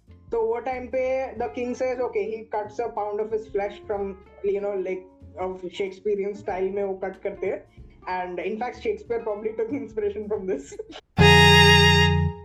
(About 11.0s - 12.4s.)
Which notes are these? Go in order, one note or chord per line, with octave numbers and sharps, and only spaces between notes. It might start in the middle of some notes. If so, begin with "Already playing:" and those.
F2 D3 F3 G#4 A#5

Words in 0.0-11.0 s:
तो वो टाइम पे the king says okay he cuts a pound of his flesh from you know like of Shakespearean style में वो कट करते हैं। And in fact Shakespeare probably took inspiration from this